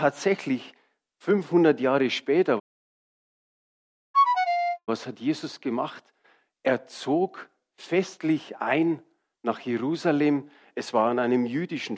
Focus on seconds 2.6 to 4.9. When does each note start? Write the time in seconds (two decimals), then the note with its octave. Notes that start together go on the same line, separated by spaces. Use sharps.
4.15 C#6
4.26 B5
4.36 F#5
4.46 F5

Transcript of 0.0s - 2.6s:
tatsächlich, 500 Jahre später,